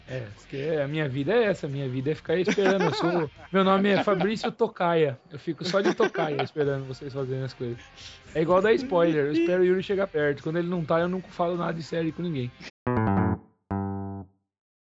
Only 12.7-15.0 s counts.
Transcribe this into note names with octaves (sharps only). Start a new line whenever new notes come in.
B2
A2
G2
F#2 A2
G2